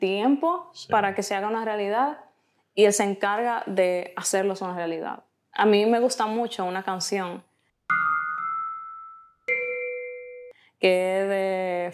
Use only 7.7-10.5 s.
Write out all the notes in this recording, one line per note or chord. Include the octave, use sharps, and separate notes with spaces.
D6 D#6 F6 F#6 C7
E6
B4 C7 D7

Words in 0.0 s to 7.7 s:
tiempo Sí. para que se haga una realidad y Él se encarga de hacerlos una realidad. A mí me gusta mucho una canción